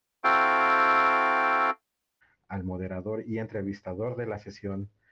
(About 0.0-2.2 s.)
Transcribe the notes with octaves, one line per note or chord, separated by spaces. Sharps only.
C4 E4 F#4 A4 F5 G5